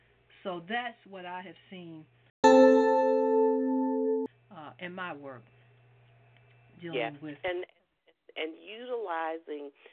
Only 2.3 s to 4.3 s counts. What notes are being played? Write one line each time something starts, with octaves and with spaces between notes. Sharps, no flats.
C4 A4 A5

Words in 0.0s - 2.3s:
So that's what I have seen